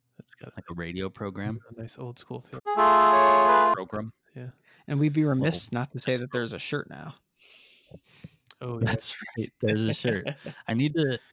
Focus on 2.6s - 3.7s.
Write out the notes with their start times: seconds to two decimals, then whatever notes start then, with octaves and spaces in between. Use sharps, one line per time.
2.66 G#4
2.76 A3 F4 G#4 A4
3.12 C#5
3.48 B4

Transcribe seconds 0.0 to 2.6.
that's got Like a radio program. a nice old school feel.